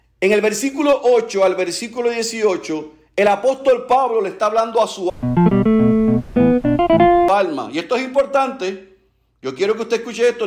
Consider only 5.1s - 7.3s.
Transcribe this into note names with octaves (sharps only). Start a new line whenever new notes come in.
B2
F3
A3
B2 G3
A3
B2
B2
A2 E3 B3
B2 D4
F4
A2 E3 E4
F4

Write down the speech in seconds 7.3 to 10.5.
alma. Y esto es importante. Yo quiero que usted escuche esto.